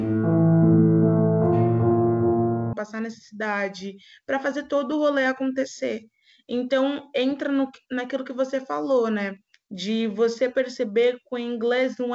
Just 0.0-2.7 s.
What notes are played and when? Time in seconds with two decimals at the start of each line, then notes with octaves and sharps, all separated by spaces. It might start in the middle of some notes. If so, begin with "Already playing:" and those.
Already playing: A2
0.23 E3
0.62 A2
1.02 A3
1.41 A#2
1.80 A#2
2.20 A#2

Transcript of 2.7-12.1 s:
passar necessidade, para fazer todo o rolê acontecer. Então, entra no, naquilo que você falou, né? De você perceber que o inglês não